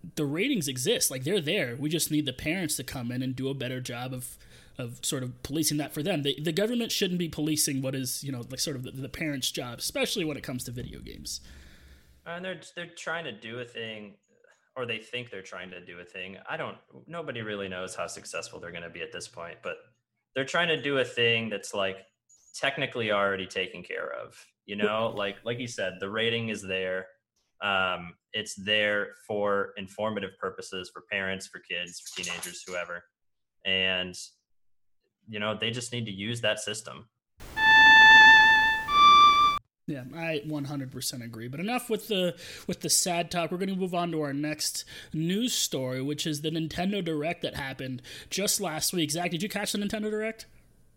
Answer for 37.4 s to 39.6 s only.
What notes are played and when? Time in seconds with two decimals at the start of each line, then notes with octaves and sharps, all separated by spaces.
37.60 A5
38.92 D6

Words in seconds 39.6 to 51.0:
Yeah, I 100% agree. But enough with the with the sad talk. We're going to move on to our next news story, which is the Nintendo Direct that happened just last week. Zach, did you catch the Nintendo Direct?